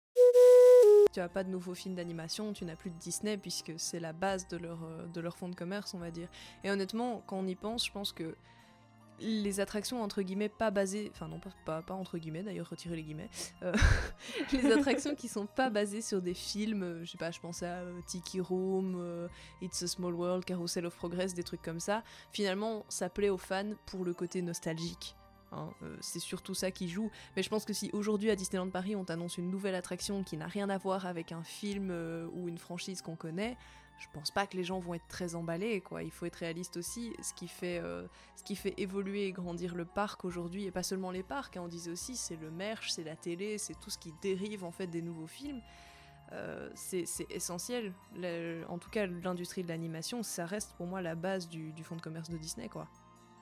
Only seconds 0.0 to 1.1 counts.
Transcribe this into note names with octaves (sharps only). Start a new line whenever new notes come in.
B4
B4
G#4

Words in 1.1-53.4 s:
tu as pas de nouveaux films d'animation, tu n'as plus de Disney puisque c'est la base de leur, de leur fonds de commerce, on va dire. Et honnêtement, quand on y pense, je pense que les attractions entre guillemets pas basées, enfin non pas, pas, entre guillemets d'ailleurs, retirez les guillemets, euh, les attractions qui sont pas basées sur des films, euh, je sais pas, je pense à euh, Tiki Room, It's a Small World, Carousel of Progress, des trucs comme ça, finalement ça plaît aux fans pour le côté nostalgique. hein, c'est surtout ça qui joue. Mais je pense que si aujourd'hui à Disneyland Paris on t'annonce une nouvelle attraction qui n'a rien à voir avec un film ou une franchise qu'on connaît, je pense pas que les gens vont être très emballés. Quoi. Il faut être réaliste aussi. Ce qui fait, euh, ce qui fait évoluer et grandir le parc aujourd'hui, et pas seulement les parcs, hein, on disait aussi, c'est le merch, c'est la télé, c'est tout ce qui dérive en fait des nouveaux films. Euh, c'est essentiel. En tout cas, l'industrie de l'animation, ça reste pour moi la base du, du fonds de commerce de Disney. quoi.